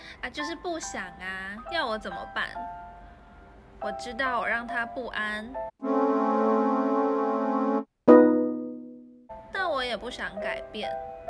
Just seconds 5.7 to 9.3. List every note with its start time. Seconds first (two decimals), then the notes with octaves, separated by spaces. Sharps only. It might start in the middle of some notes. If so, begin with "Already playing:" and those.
5.82 A3 C4 C#4
8.08 B3 D#4 F4 B4 D#5